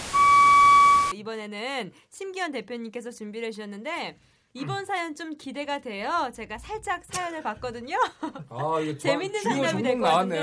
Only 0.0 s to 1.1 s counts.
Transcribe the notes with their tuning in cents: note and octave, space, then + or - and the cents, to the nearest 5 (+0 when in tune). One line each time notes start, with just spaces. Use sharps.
C#6 +45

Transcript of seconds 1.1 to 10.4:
이번에는 심기현 대표님께서 준비를 해주셨는데, 이번 사연 좀 기대가 돼요. 제가 살짝 사연을 봤거든요. 아, 이거 재밌는 상담이 될것 나왔네요.